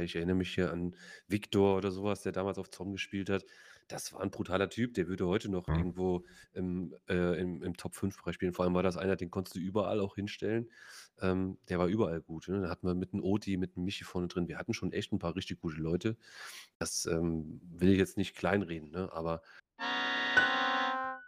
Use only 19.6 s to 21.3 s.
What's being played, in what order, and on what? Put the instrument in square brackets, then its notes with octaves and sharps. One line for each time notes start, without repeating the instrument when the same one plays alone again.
[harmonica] B3 C#4 A#5
[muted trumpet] C4 [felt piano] F#6